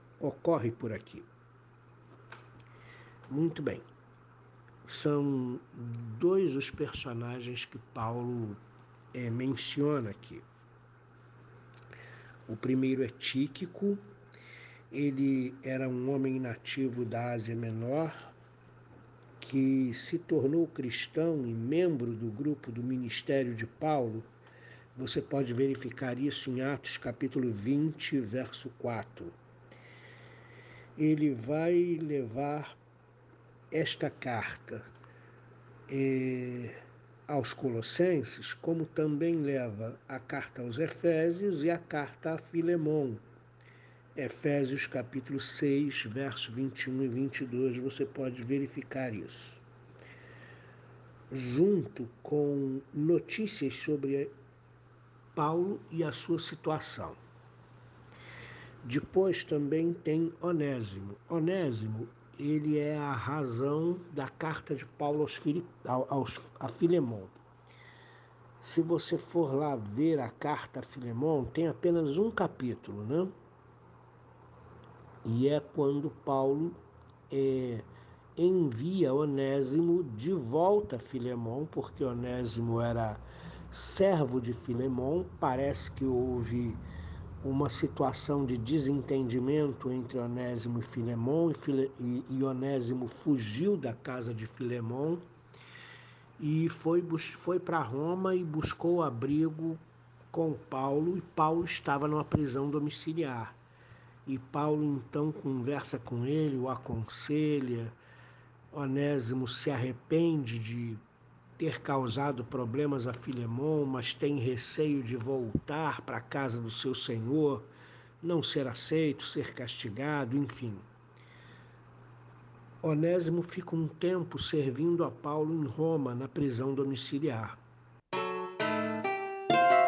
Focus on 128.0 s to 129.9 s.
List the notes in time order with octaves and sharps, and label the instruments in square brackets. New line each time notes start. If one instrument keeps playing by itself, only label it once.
[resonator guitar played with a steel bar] F#3 A4
A2 D#3 A3
G4
[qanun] C5 F5
[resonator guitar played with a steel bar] F#4 E5